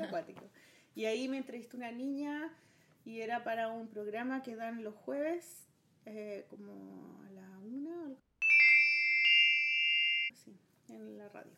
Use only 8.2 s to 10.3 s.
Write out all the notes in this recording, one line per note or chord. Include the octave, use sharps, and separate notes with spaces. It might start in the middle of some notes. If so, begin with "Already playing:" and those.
E7
D7
C7
D7
F7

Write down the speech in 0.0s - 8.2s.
era acuático. Y ahí me entrevistó una niña y era para un programa que dan los jueves eh, como a la una o algo